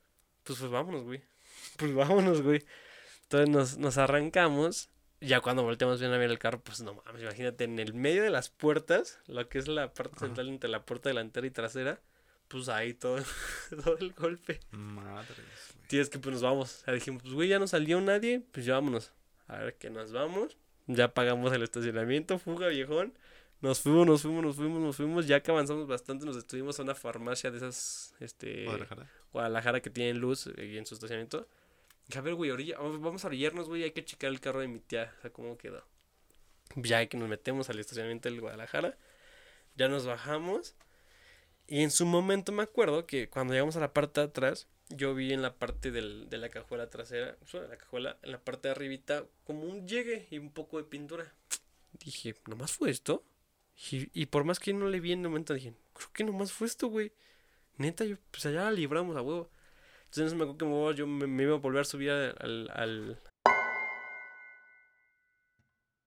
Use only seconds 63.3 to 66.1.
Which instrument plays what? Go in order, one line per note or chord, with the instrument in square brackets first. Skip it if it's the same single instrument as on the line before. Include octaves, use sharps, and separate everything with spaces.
[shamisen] B5 [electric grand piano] F#6 B6 C7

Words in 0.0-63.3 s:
pues pues vámonos, güey. Pues vámonos, güey. Entonces nos, nos arrancamos. Ya cuando volteamos bien a ver el carro, pues no mames, imagínate en el medio de las puertas, lo que es la parte Ajá. central entre la puerta delantera y trasera, pues ahí todo, todo el golpe. Madres, güey. Tienes que pues nos vamos. O sea, dijimos, pues güey, ya no salió nadie, pues ya vámonos. A ver que nos vamos. Ya pagamos el estacionamiento, fuga viejón. Nos fuimos, nos fuimos, nos fuimos, nos fuimos. Ya que avanzamos bastante, nos estuvimos a una farmacia de esas, este, Guadalajara. Guadalajara que tienen luz eh, en su estacionamiento. A ver, güey, orilla, vamos a orillarnos, güey, hay que checar el carro de mi tía, o sea, cómo quedó. Ya que nos metemos al estacionamiento del Guadalajara, ya nos bajamos. Y en su momento me acuerdo que cuando llegamos a la parte de atrás, yo vi en la parte del, de la cajuela trasera, sobre la cajuela, en la parte de arribita, como un llegue y un poco de pintura. Dije, ¿nomás fue esto? Y, y por más que no le vi en el momento, dije, creo que nomás fue esto, güey. Neta, yo, pues allá la libramos a huevo. Entonces me acuerdo que me yo me, me iba a volver a subir al, al,